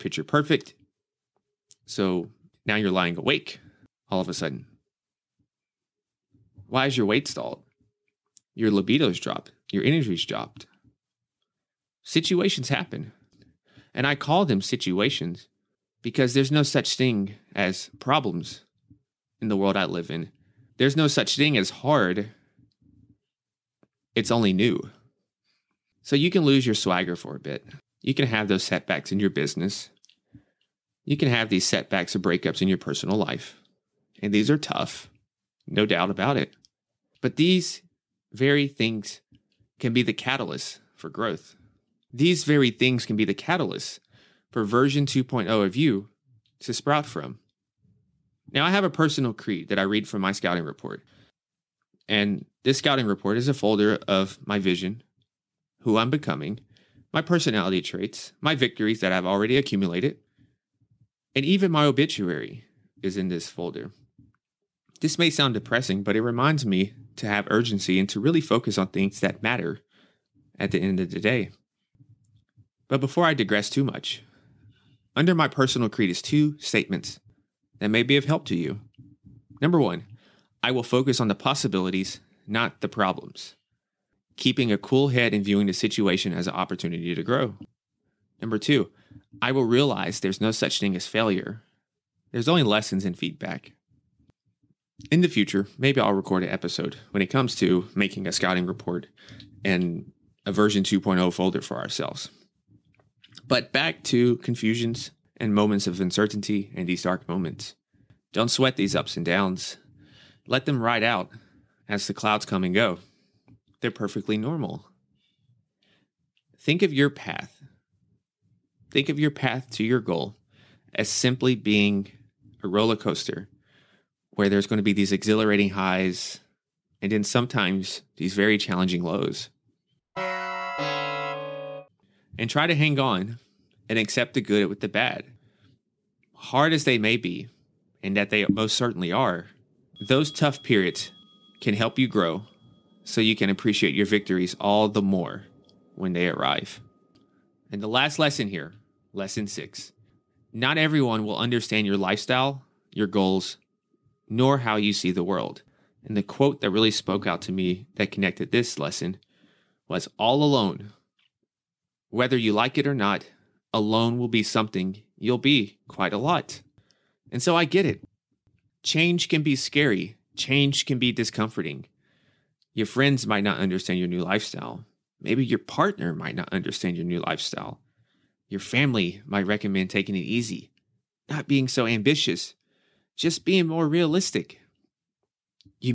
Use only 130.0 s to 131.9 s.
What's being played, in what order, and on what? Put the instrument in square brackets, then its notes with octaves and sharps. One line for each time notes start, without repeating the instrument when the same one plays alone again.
[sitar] F#3 [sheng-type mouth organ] F5 B5 E6
[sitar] D3 B3 C#4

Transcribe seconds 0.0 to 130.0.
picture perfect. So now you're lying awake all of a sudden. Why is your weight stalled? Your libido's dropped, your energy's dropped. Situations happen. And I call them situations because there's no such thing as problems in the world I live in. There's no such thing as hard. It's only new. So you can lose your swagger for a bit. You can have those setbacks in your business. You can have these setbacks or breakups in your personal life. And these are tough, no doubt about it. But these very things can be the catalyst for growth. These very things can be the catalyst for version 2.0 of you to sprout from. Now, I have a personal creed that I read from my scouting report. And this scouting report is a folder of my vision, who I'm becoming, my personality traits, my victories that I've already accumulated, and even my obituary is in this folder. This may sound depressing, but it reminds me to have urgency and to really focus on things that matter at the end of the day. But before I digress too much, under my personal creed is two statements that may be of help to you. Number one, I will focus on the possibilities, not the problems, keeping a cool head and viewing the situation as an opportunity to grow. Number two, I will realize there's no such thing as failure. There's only lessons and feedback. In the future, maybe I'll record an episode when it comes to making a scouting report and a version 2.0 folder for ourselves. But back to confusions and moments of uncertainty and these dark moments. Don't sweat these ups and downs. Let them ride out as the clouds come and go. They're perfectly normal. Think of your path. Think of your path to your goal as simply being a roller coaster where there's going to be these exhilarating highs and then sometimes these very challenging lows.